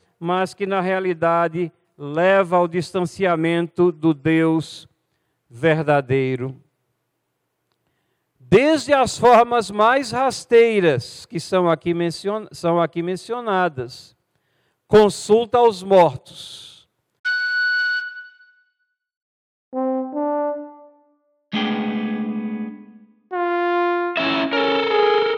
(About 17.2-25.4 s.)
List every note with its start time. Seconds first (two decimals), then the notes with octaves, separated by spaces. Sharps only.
17.25 F#6
19.74 C4
20.14 D4
21.53 G#3 A3 B3 D4 G#4 G5
23.33 F4
24.17 C#4 E4 E5
24.53 C#4 A4 A#4
24.91 G#4